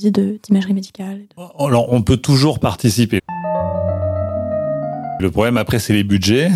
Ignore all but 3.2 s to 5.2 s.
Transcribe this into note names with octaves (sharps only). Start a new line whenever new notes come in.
F3 A5
F3 D#5
C#5
F#2 D5
F#2 D#5
D4 E5
D4 D#5
E5
G#3
D#5
B3
D3 D#5
C#4
A#3 F5
F#5
A#3
F5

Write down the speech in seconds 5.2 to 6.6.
Le problème après, c'est les budgets.